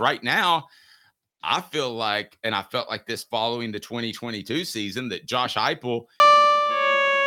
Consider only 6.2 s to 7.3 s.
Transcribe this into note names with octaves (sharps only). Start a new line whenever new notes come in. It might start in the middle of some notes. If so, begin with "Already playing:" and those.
Already playing: D5
C#5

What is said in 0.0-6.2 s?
right now, I feel like, and I felt like this following the 2022 season, that Josh Heupel